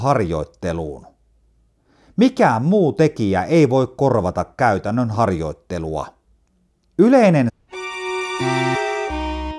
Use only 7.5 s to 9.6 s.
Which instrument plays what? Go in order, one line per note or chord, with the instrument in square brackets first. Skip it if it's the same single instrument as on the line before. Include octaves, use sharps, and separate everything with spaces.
[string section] F#4 A#5 D6
[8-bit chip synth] C3 C4 F4 [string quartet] E5 G5
[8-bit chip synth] G#4
[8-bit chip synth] C2 [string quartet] D#4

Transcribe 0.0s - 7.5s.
harjoitteluun. Mikään muu tekijä ei voi korvata käytännön harjoittelua. Yleinen